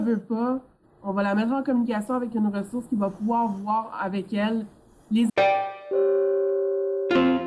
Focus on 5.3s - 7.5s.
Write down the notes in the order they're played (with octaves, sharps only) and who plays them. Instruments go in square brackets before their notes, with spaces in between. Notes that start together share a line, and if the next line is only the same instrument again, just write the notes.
[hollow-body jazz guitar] D5 G5
[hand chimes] G4 C5 C#5
[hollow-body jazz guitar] C4 F4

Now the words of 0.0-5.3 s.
veut pas, on va la mettre en communication avec une ressource qui va pouvoir voir avec elle les